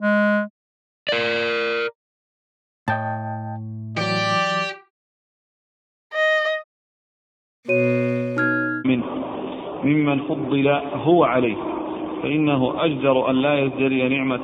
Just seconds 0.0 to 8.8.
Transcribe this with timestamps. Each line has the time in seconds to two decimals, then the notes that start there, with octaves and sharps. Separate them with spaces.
0.01 G#3
1.09 A#4 D5
2.88 A2 D#5 G5 A5
3.97 E3 F#3 G4 D5
6.13 D#5
7.68 B2 F#4 C#5 D#7
8.37 D#4 F6 G#6